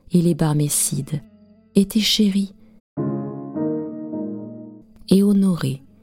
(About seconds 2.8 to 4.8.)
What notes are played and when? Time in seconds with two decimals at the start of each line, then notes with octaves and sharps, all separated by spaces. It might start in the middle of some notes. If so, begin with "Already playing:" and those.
2.97 C#3 G#3 C#4 F4
3.54 D#3 A#3 D#4
4.12 A#2 G#3 D#4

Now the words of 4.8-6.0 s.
et honorés